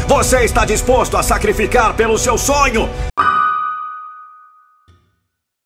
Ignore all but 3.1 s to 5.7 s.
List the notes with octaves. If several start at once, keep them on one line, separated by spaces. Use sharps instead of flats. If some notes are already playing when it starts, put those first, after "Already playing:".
D6 D#6 F#6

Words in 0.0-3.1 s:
Você está disposto a sacrificar pelo seu sonho?